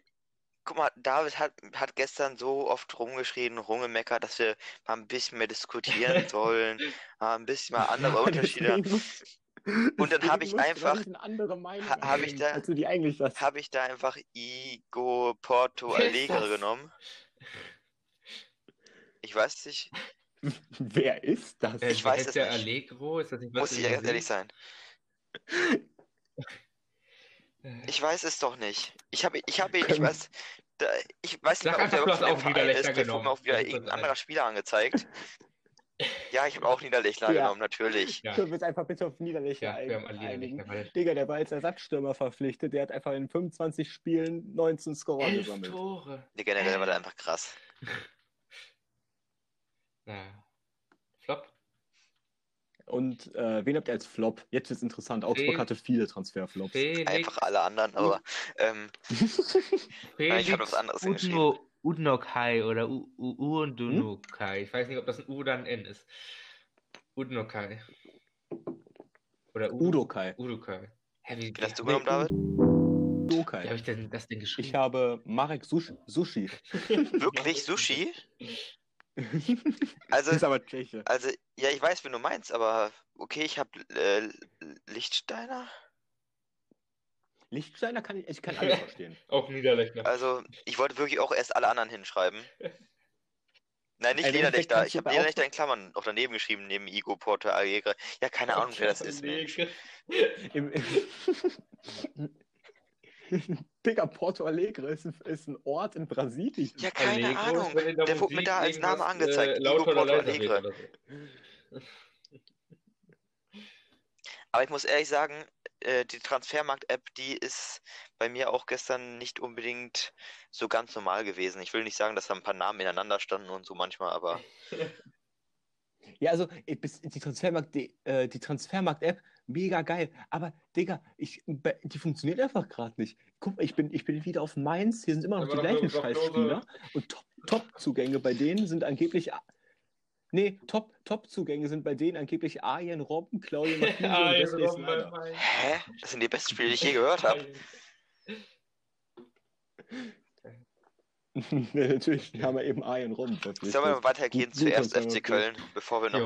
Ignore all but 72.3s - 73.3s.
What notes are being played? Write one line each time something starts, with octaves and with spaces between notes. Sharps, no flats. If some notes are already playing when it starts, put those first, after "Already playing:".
Already playing: E2 D3 G3
G2 E3 B3 D4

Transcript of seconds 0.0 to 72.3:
Guck mal, David hat, hat gestern so oft rumgeschrien, rumgemeckert, dass wir mal ein bisschen mehr diskutieren sollen, mal ein bisschen mal andere Unterschiede. Und dann hab deswegen ich einfach- doch nicht eine andere Meinung Ha- hab ich da- als du die eigentlich hast. Habe ich da einfach Igo Porto das? genommen? Ich weiß nicht, Wer ist das? Äh, Ich weiß es der nicht. Allegro? Ist das nicht was muss ich ganz ehrlich sein. Äh, Ich weiß es doch nicht. Ich habe, ich habe, ich weiß, da, ich weiß nicht mal, ob der auch Verein Niederlechner ist. Wurde mir genommen. auch wieder irgendein anderer Spieler angezeigt. Ja, ich habe auch Niederlechner Ja. genommen, natürlich. Ja. Können wir uns einfach bitte auf Niederlechner Ja, wir haben alle ein- einigen? Digga, der war als Ersatzstürmer verpflichtet. Der hat einfach in 25 Spielen 19 Scorer gesammelt. Tore. Nee, generell war der einfach krass. Na, Flop. Und äh, wen habt ihr als Flop? Jetzt wird's interessant. Augsburg Fel- hatte viele Transferflops. Felix, Einfach alle anderen, aber ähm, Felix ich hab was anderes Udno, Udnokai oder U- U- Udunokai. Ich weiß nicht, ob das ein U oder ein N ist. Udnokai. Oder U Udokai. Udokai. Hä, wie, Wie hast du wie, genommen, David?